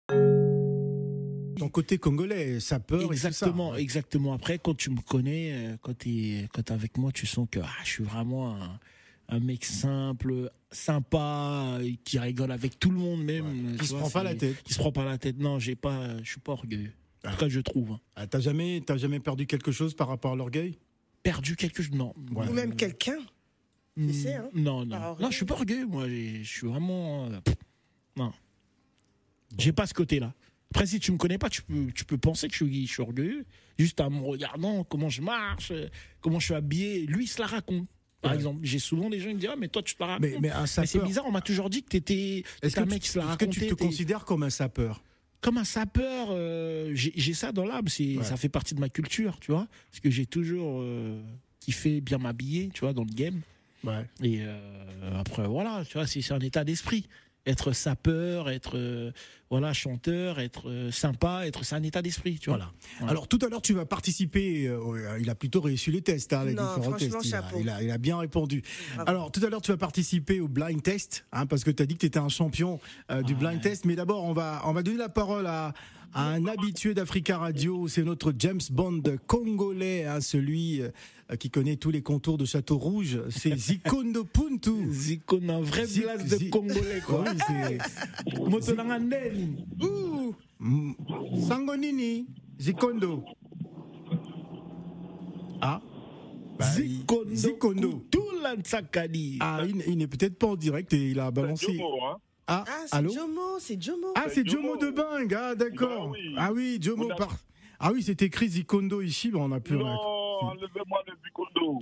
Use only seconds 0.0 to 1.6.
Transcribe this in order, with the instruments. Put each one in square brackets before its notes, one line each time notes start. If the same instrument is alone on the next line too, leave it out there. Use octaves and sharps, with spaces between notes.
[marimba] C#3 F#3 A#3 G#4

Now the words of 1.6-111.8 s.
ton côté congolais, ça peur Exactement, ça. exactement. Après, quand tu me connais, euh, quand t'es, quand t'es avec moi, tu sens que ah, je suis vraiment un, un mec simple, sympa, euh, qui rigole avec tout le monde même. Ouais. Qui se vois, prend pas la tête. Qui se prend pas la tête. Non, j'ai pas, je suis pas orgueilleux. En Ah. tout cas, je trouve. hein. Ah, T'as jamais, t'as jamais perdu quelque chose par rapport à l'orgueil? Perdu quelque chose, non. Ouais. Ou même quelqu'un. Hmm, sais, hein, Non, non. Non, je suis pas orgueilleux, moi. Je suis vraiment. euh, pff, non. J'ai pas ce côté-là. Après, si tu me connais pas, tu peux, tu peux penser que je suis, je suis orgueilleux. Juste en me regardant comment je marche, euh, comment je suis habillé. Lui, il se la raconte. Par Ouais. exemple, j'ai souvent des gens qui me disent Ah, mais toi, tu te la racontes. Mais, mais un Mais c'est sapeur. bizarre, on m'a toujours dit que t'étais Est-ce t'étais que, un mec tu, qui se la est-ce que tu te t'es- considères comme un sapeur? Comme un sapeur, euh, j'ai j'ai ça dans l'âme, c'est Ouais. ça fait partie de ma culture, tu vois, parce que j'ai toujours euh, kiffé bien m'habiller, tu vois, dans le game. Ouais. Et euh, après, voilà, tu vois, c'est c'est un état d'esprit. être sapeur, être euh, voilà chanteur, être euh, sympa, être c'est un état d'esprit, tu vois. Voilà. Alors tout à l'heure, tu vas participer. euh, il a plutôt réussi les tests, hein, les Non, différents tests. Il a, il, a, il a bien répondu. Bravo. Alors tout à l'heure, tu vas participer au blind test, hein, parce que tu as dit que tu étais un champion euh, du blind test. Mais d'abord, on va on va donner la parole à un habitué d'Africa Radio. C'est notre James Bond congolais, hein, celui euh, qui connaît tous les contours de Château Rouge. C'est Zikondo Puntu. Zico, un vrai de Congolais, quoi. Oui, c'est. Ouh, Sangonini, Zikondo. Ah. Bah, Zikondo. Zikondo. Ntsakadi. Ah, il, il n'est peut-être pas en direct et il a balancé. Hein. Ah, Ah, c'est allô Jomo, c'est Jomo. Ah, c'est Jomo Jomo. de Bang. Ah, d'accord. Bah oui. Ah oui, Jomo par. Ah oui, c'est écrit Zikondo ici, mais on a plus. Non, enlevez-moi le Zikondo.